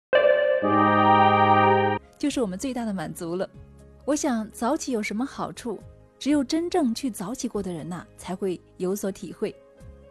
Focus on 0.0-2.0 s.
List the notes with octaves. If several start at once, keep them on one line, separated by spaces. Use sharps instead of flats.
C5 D5
G#2 G4 G#4 D#5 G5 A#5